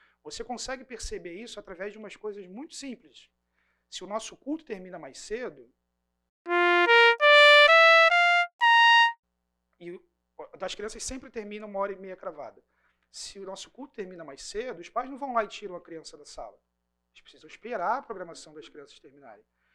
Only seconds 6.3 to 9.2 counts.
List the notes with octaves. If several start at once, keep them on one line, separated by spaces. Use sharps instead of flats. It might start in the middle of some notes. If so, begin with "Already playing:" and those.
F4
A#4
D5
E5
F5
A#5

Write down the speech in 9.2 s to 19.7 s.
e das crianças sempre termina uma hora e meia cravada. Se o nosso culto termina mais cedo, os pais não vão lá e tiram a criança da sala. Eles precisam esperar a programação das crianças terminarem.